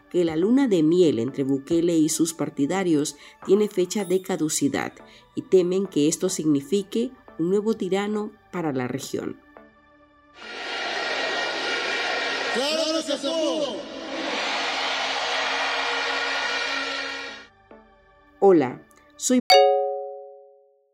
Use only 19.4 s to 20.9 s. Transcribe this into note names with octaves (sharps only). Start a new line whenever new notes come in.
G#4 C#5 F#5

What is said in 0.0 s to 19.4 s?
que la luna de miel entre Bukele y sus partidarios tiene fecha de caducidad y temen que esto signifique un nuevo tirano para la región. ¡Claro Hola, soy